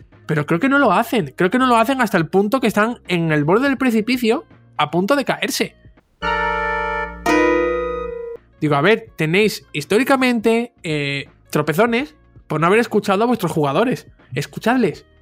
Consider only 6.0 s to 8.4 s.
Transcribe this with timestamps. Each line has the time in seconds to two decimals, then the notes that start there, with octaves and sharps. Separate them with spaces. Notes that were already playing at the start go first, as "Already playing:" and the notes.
6.22 A#1 A4 A#4 D5 A#5 F6 F#6
7.26 D#4 F4 A#4 B4 D#6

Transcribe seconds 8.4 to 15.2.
Digo, a ver, tenéis históricamente eh, tropezones por no haber escuchado a vuestros jugadores. Escuchadles.